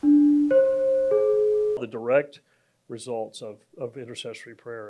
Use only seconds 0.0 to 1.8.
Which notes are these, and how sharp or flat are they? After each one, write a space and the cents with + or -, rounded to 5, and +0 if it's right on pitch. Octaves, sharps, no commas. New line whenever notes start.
D4 -5
C5 +30
G#4 +30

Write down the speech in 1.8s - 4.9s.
the direct results of, of intercessory prayer